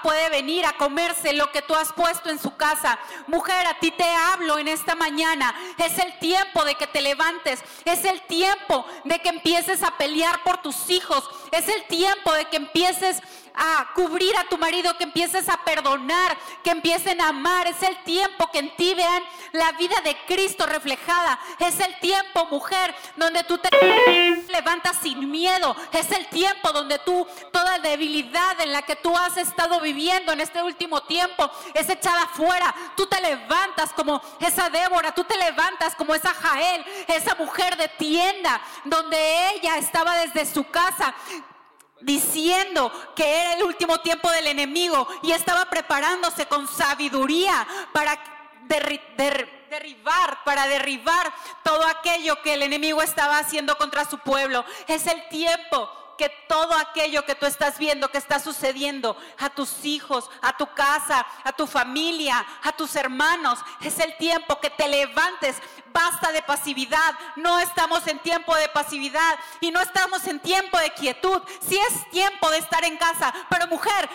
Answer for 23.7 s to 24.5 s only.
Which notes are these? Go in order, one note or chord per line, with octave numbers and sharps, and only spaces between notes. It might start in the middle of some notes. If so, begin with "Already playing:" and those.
C#5
F#4
A4
B4
F4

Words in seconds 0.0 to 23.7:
puede venir a comerse lo que tú has puesto en su casa. Mujer, a ti te hablo en esta mañana. Es el tiempo de que te levantes. Es el tiempo de que empieces a pelear por tus hijos. Es el tiempo de que empieces a cubrir a tu marido, que empieces a perdonar, que empiecen a amar. Es el tiempo que en ti vean la vida de Cristo reflejada. Es el tiempo, mujer, donde tú te